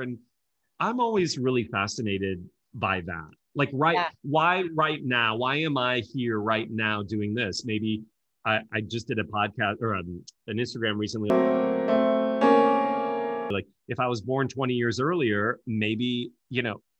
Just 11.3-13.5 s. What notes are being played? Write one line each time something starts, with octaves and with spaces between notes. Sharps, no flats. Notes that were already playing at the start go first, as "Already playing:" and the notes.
Already playing: F#3 A3 A#3 C4
A3 C4
A#3 C#4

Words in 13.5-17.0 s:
Like, if I was born 20 years earlier, maybe, you know,